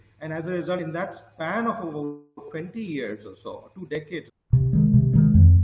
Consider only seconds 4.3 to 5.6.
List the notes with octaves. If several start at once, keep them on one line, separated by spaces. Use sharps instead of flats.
C3
D#3 G#3
C3
D#3 G#3
F2